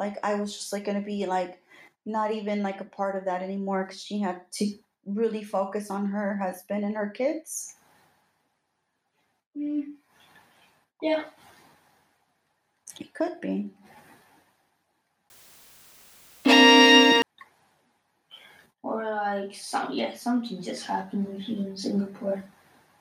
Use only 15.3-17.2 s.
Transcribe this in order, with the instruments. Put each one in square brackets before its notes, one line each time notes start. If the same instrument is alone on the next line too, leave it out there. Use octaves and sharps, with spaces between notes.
[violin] A#3 A#5 [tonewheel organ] C4 D4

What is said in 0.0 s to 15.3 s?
Like I was just like going to be like not even like a part of that anymore because she had to really focus on her husband and her kids? Mm. Yeah. It could be.